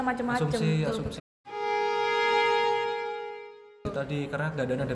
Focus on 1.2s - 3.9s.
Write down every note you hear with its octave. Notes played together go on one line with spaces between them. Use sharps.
G#4 A#4